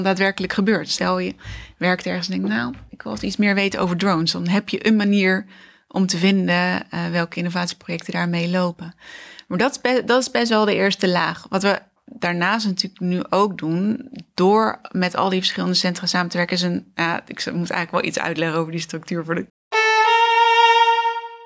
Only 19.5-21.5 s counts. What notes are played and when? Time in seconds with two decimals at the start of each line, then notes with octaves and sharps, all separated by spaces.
19.73 A4
20.07 A#4